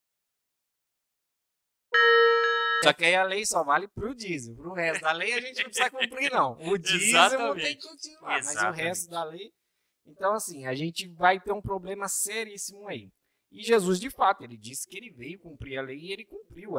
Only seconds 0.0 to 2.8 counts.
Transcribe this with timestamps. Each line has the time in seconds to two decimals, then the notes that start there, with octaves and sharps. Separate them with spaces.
1.94 A#4 E6 G#6 A#6
2.44 G#6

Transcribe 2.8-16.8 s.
Só que aí a lei só vale para o dízimo. Para o resto da lei a gente não precisa cumprir, não. O dízimo tem que continuar. Exatamente. Mas o resto da lei. Então, assim, a gente vai ter um problema seríssimo aí. E Jesus, de fato, ele disse que ele veio cumprir a lei e ele cumpriu